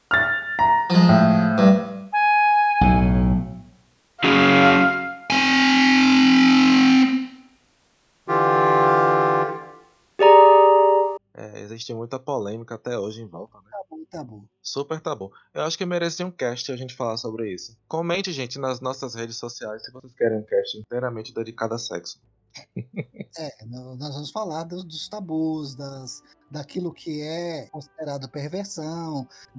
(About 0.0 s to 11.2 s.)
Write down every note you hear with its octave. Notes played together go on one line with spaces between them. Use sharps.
F6 A6
A#5
F3 G#3
A2
G2
G#5
B1 A2
F#3 C#4 G#4 F5
C4 G#5
D3 E3 F4 G4
G4 G#4 D5 A#5